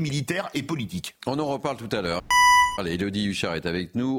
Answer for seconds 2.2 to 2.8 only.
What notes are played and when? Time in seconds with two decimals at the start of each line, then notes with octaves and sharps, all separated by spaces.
2.31 B5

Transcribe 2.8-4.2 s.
Allez, Elodie Huchard est avec nous.